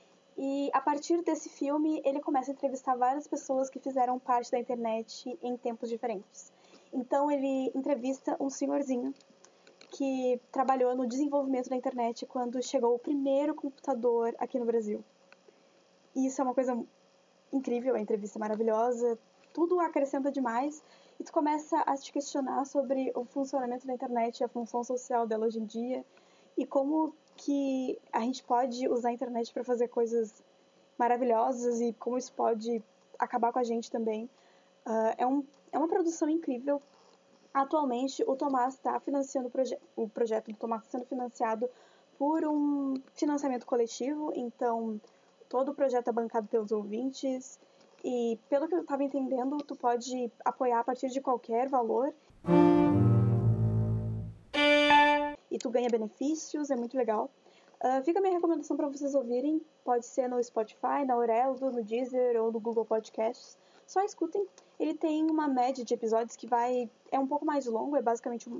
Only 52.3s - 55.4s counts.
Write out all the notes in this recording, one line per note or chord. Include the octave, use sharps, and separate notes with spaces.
F3 D4
G2 A#2
A1
D4 D5
A5